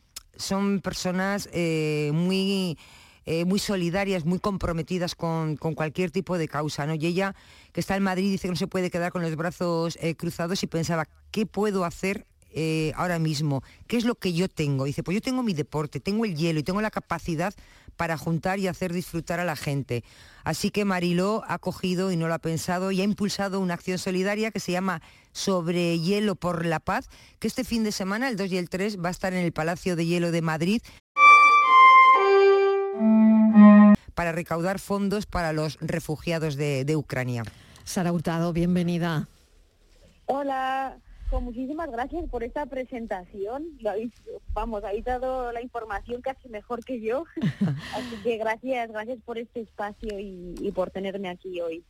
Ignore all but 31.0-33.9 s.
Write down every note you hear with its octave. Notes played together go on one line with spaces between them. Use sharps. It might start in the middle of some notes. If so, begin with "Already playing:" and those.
D6
C6
G4
A3
G#3